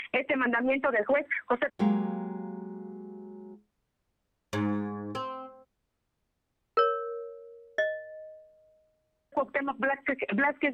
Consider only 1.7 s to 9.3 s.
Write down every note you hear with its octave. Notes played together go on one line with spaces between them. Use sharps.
F#3 G#3 A#3 G4 F5
G#2
C4
A#4 C#5
D#5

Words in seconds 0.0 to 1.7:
este mandamiento del juez José